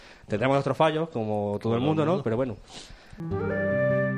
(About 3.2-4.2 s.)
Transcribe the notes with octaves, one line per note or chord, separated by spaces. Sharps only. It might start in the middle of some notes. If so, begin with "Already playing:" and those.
Already playing: E3
G2 G4
A#4
G3 D5
C3
G3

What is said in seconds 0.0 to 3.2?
Tendremos nuestros fallos, como todo el mundo, ¿no? Pero bueno.